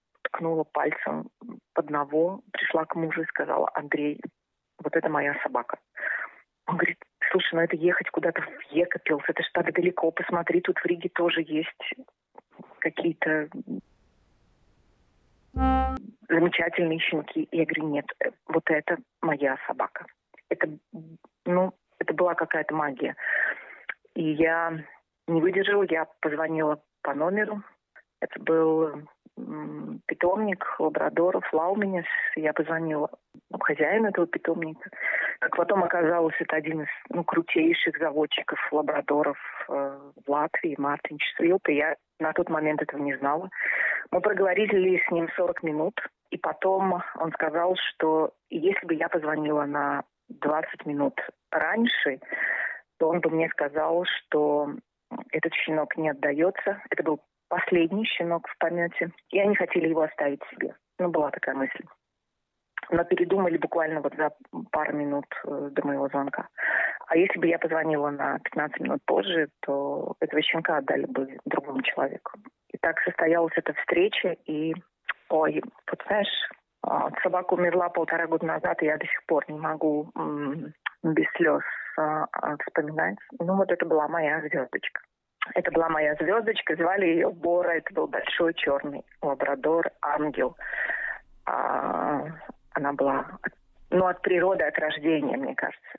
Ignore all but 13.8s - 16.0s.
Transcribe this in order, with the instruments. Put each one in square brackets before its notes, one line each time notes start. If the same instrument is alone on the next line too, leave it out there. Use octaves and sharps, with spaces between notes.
[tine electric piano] C2 [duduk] C4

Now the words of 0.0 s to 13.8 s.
ткнула пальцем одного, пришла к мужу и сказала, Андрей, вот это моя собака. Он говорит, слушай, ну это ехать куда-то в Екапилс, это ж так далеко, посмотри, тут в Риге тоже есть какие-то